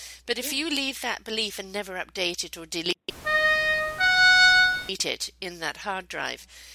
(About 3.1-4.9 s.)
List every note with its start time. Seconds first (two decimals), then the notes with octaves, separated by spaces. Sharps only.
3.26 D#5
4.00 F#5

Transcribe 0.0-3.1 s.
But if yeah. you leave that belief and never update it or delete